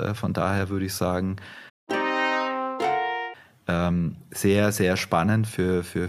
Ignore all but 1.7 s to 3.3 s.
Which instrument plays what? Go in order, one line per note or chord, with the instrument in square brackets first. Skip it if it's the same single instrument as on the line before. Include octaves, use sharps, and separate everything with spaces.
[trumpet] C4 [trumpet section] D#4 [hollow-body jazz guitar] G4 D5
[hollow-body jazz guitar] F4 A4 F#5 [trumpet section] A#4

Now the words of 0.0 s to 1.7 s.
äh, von daher würde ich sagen,